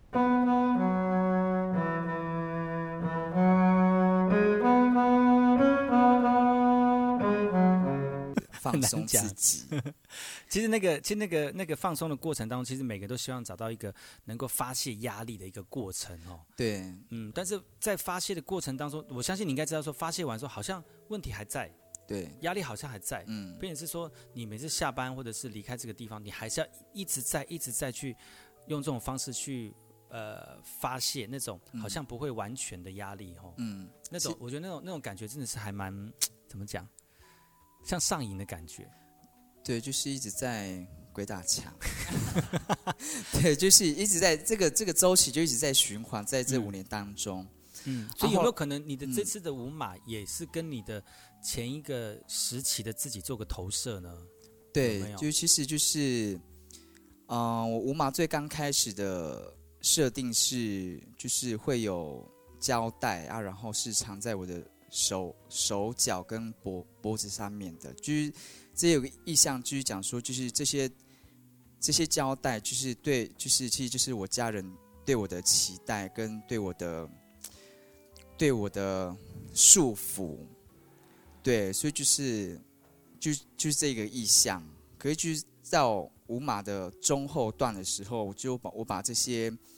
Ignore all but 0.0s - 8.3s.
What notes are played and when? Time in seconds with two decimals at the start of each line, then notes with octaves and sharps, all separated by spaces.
0.13 B3
0.45 B3
0.77 F#3
1.74 E3
2.06 E3
3.02 E3
3.34 F#3
4.30 G#3
4.63 B3
4.94 B3
5.58 C#4
5.90 B3
6.22 B3
7.19 G#3
7.51 F#3
7.83 C#3